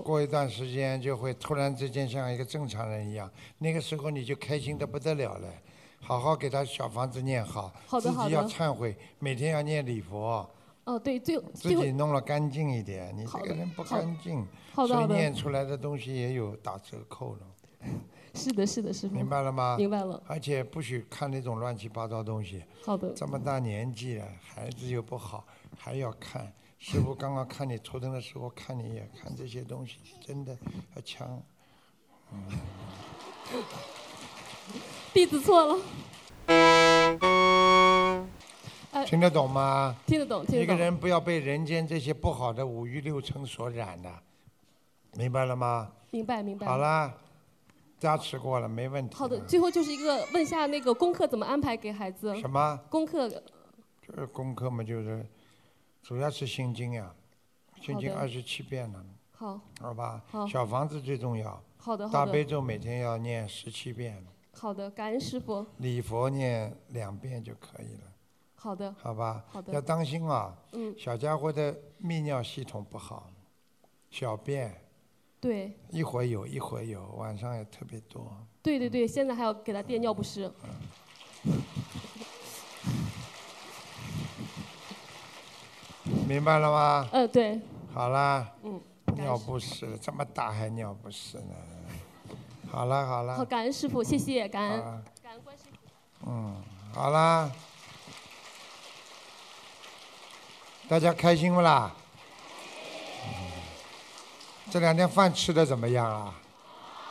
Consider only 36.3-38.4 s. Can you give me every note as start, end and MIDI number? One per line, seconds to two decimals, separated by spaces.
36.49 37.12 52
36.49 37.09 64
37.23 38.28 54
37.23 38.09 85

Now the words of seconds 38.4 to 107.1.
呃，听得懂吗？听得懂，听得懂。一个人不要被人间这些不好的五欲六尘所染的，明白了吗？明白，明白。好。啦，加持过了，没问题。好的，最后就是一个问一下那个功课怎么安排给孩子？什么？功课这功课嘛，就是主要是心经呀，心经好的二十七遍了，好，好吧？好小房子最重要。好的好的大悲咒每天要念十七遍，好的，感恩师傅。礼佛念两遍就可以了，好的。好吧？好的要当心啊！嗯小家伙的泌尿系统不好，小便对，一会儿有一会儿有，晚上也特别多。对对对，现在还要给他垫尿不湿。嗯明白了吗？呃，对。好啦。嗯。尿不湿，这么大还尿不湿呢？好了好了。好，感恩师傅，谢谢，感恩感恩观世音菩萨。嗯，好啦，大家开心不啦？嗯这两天饭吃的怎么样啊？